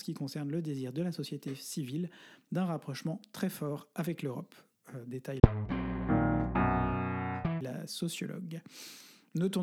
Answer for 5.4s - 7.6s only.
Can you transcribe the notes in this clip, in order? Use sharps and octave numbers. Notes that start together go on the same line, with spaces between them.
G#2
A#1 F#3 C4
A#2 D#3
F#2 B2
E3